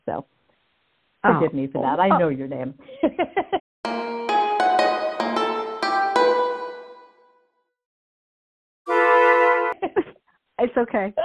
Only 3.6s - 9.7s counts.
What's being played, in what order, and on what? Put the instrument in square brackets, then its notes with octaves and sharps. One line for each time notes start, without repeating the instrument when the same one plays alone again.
[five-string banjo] A#3
G#4
F#5
D#5
A#3
A4
G4
B4
[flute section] F4 A4 B4 D6